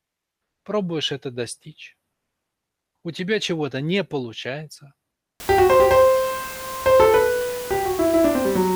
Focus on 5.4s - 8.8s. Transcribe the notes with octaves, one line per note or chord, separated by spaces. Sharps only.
G4
F#4
C5
G4
C5
C5
A4
B4
G4
F#4
E4
E4
D4
C4
G3
F#3